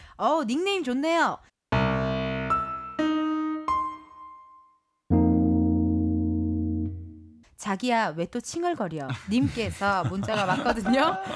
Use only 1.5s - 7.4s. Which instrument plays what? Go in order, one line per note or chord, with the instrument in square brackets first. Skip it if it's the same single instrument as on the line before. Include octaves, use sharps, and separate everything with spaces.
[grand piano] C2
E6
D#4
C6
[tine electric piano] F2 A#3 D#4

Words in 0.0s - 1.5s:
어 닉네임 좋네요.